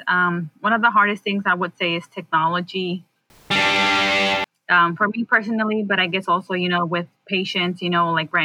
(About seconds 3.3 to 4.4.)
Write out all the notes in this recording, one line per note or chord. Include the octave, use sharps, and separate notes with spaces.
G3 D4